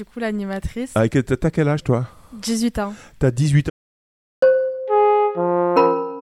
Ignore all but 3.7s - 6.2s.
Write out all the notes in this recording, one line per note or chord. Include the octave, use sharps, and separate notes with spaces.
C5
G#4
F3
C#4 A#4 B5